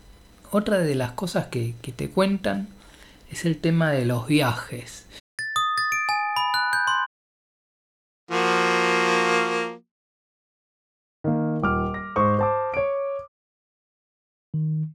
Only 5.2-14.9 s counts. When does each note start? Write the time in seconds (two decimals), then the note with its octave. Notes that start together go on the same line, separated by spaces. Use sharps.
5.39 A6
5.56 D#6
5.78 A6
5.92 D7
6.09 G#5
6.36 B5
6.54 F#6
6.73 G6
6.87 C6
8.31 F3 A#3 F#4
11.24 D#3 A#3
11.62 D#1 D6 F6
11.94 A#6
12.16 G#2 C5 C#6 D#6
12.39 C5 A5 D6
12.74 C#5 D7
14.54 D#3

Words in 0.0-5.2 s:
otra de las cosas que, te cuentan es el tema de los viajes.